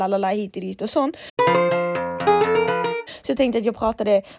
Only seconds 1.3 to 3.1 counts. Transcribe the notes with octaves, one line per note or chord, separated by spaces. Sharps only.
B4
F3
C5
F3
F2
F2
G#4
F2 A4
A#4
F3 B4
A#4